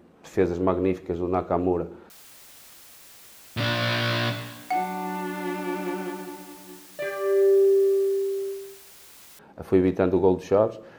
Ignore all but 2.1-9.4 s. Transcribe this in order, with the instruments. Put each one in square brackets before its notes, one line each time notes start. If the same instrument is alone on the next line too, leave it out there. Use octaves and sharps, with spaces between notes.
[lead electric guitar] A#2 D4
[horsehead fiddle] F#3 D4 [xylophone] F#5
[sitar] G4 D5